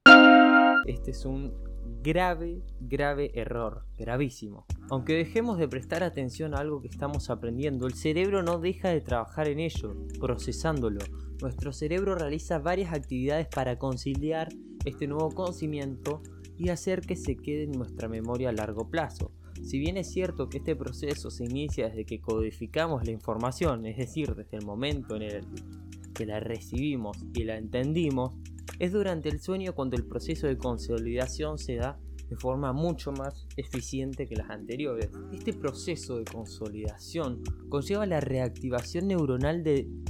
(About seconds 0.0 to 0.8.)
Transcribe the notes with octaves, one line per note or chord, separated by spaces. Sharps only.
C4 D#4 F5 F6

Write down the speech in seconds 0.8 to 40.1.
Este es un grave, grave error, gravísimo. Aunque dejemos de prestar atención a algo que estamos aprendiendo, el cerebro no deja de trabajar en ello, procesándolo. Nuestro cerebro realiza varias actividades para conciliar este nuevo conocimiento y hacer que se quede en nuestra memoria a largo plazo. Si bien es cierto que este proceso se inicia desde que codificamos la información, es decir, desde el momento en el que la recibimos y la entendimos, es durante el sueño cuando el proceso de consolidación se da de forma mucho más eficiente que las anteriores. Este proceso de consolidación conlleva la reactivación neuronal de